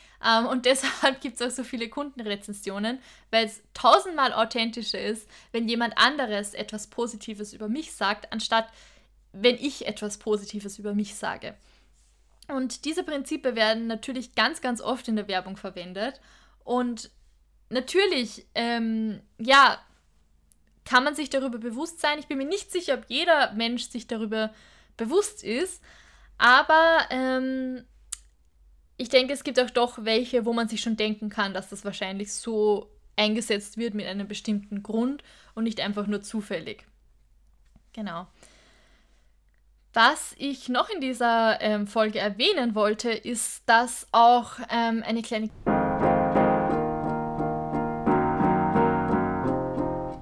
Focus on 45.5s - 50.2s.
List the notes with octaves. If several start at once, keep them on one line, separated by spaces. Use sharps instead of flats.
F2 D#3 G#3 C4 F4
F2 D#3 G#3 C4 F4
F2 D#3 G#3 C4 F4
D#3 A#3 F4
D#3 A#3 F4
D#3 A#3 F4
D#3 A#3 F4
F#2 D#3 F#3 A#3
F#2 D#3 F#3 A#3
F#2 D#3 F#3 A#3
F#2 D#3 F#3 A#3
C3 F3 C4 D#4
C3 F3 C4 D#4